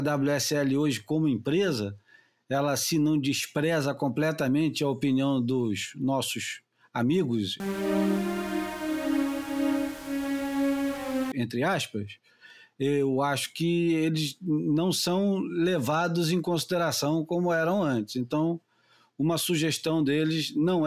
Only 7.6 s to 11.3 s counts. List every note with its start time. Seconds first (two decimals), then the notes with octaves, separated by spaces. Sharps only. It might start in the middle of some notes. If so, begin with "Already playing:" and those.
Already playing: G3
7.69 D#4
7.99 F4
8.27 D#4
8.85 C#4
9.43 D#4
10.00 C#4
10.87 C4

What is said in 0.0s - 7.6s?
WSL hoje, como empresa, ela se não despreza completamente a opinião dos nossos amigos,